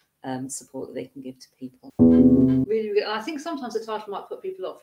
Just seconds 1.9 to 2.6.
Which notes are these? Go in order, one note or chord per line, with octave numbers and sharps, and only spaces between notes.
E2
C3
C3